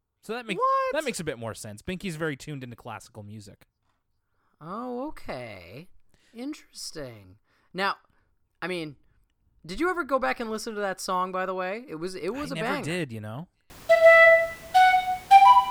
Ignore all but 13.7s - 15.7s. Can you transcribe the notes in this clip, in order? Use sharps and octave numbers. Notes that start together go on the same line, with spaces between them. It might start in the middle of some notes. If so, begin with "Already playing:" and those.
E5
E5
F#5
G5
B5